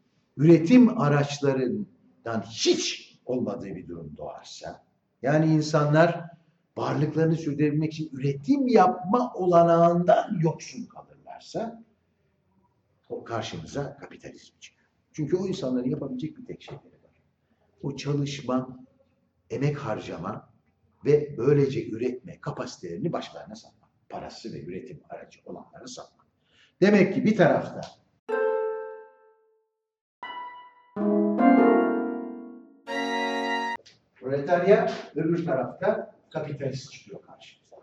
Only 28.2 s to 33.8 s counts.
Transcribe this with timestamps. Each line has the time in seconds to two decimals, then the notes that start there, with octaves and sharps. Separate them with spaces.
28.29 A4 C5
30.23 B5
30.96 G#3 E4
31.38 A3 B3 C#4 C5 D5 F5
31.57 E4 F#4 A4 A#4
32.88 F#2 A#3 C#4 A#5 B6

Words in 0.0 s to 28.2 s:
üretim araçlarından hiç olmadığı bir durum doğarsa, yani insanlar varlıklarını sürdürebilmek için üretim yapma olanağından yoksun kalırlarsa, o karşımıza kapitalizm çıkıyor. Çünkü o insanların yapabilecek bir tek şeyleri var. O çalışma, emek harcama ve böylece üretme kapasitelerini başkalarına satmak. Parası ve üretim aracı olanlara satmak. Demek ki bir tarafta